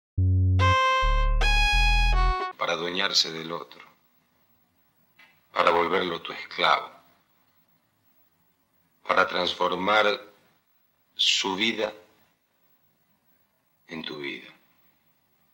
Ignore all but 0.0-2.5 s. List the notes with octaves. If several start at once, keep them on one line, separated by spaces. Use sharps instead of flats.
F#2
C5
D1
G#5
E1
F#4